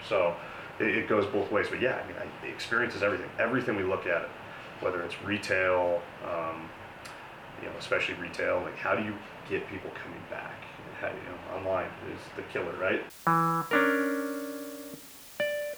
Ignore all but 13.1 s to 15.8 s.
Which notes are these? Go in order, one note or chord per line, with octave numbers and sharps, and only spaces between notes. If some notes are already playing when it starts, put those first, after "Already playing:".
E3
C#4 D4 A#4
D5